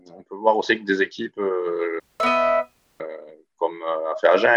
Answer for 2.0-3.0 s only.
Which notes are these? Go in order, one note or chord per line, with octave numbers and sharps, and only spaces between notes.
B3 D#5 E5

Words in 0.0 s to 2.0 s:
on peut voir aussi que des équipes